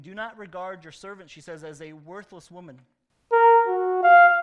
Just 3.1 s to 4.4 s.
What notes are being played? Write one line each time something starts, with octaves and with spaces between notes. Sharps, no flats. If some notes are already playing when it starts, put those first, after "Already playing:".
A#4
F#4
F5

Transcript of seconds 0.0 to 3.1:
Do not regard your servant, she says, as a worthless woman.